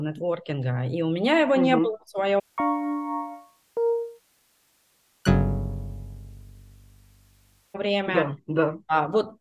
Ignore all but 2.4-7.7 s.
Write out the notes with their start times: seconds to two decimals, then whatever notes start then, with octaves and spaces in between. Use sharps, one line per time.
2.58 D4 F5 A#5 C#6
3.77 A#4
5.25 G1 C#3 F#3 F#6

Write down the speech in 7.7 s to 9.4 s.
время. Да, да. А вот